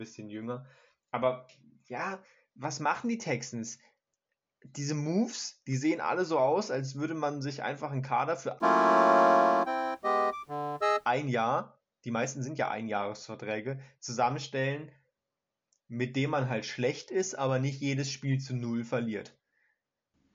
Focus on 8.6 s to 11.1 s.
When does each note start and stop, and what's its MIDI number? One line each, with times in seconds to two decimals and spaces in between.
8.62 9.63 54
8.62 9.63 57
8.62 9.63 58
8.62 9.63 61
8.62 9.63 64
8.62 9.63 65
9.66 9.94 60
9.66 9.94 64
9.66 9.94 79
10.04 10.30 56
10.04 10.30 59
10.04 10.30 67
10.04 10.30 75
10.32 10.42 86
10.48 10.76 50
10.81 10.96 68
10.81 10.96 75
10.81 10.96 88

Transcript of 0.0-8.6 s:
bisschen jünger. Aber ja, was machen die Texans? diese Moves, die sehen alle so aus, als würde man sich einfach einen Kader für